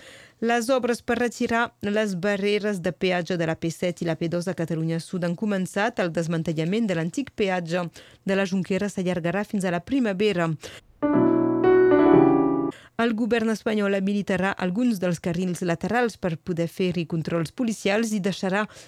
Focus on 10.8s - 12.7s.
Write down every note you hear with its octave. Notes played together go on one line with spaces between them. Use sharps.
D4
B2 F#3 E4
F#4
D4
E4
F#4
C#3 E3 G4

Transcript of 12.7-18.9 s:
El govern espanyol habilitarà alguns dels carrils laterals per poder fer-hi controls policials i deixarà